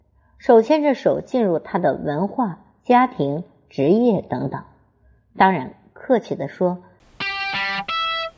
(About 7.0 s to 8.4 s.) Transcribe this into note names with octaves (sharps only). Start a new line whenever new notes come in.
G4
G3
E5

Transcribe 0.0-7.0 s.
手牵着手进入他的文化、家庭、职业等等。当然，客气的说，